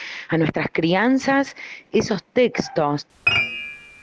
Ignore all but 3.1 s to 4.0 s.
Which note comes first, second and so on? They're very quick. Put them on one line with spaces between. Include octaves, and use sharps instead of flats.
D#7 F7 D7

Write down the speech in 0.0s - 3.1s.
a nuestras crianzas esos textos.